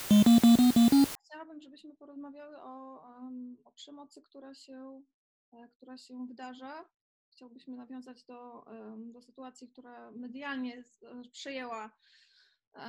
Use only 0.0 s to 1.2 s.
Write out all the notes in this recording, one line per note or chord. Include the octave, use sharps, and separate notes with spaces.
G#3
A#3
A#3
B3
A#3
C#4